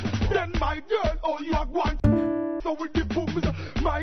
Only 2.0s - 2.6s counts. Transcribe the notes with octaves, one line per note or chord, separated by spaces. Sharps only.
A2 D4
E4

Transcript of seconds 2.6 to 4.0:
so with the booms. My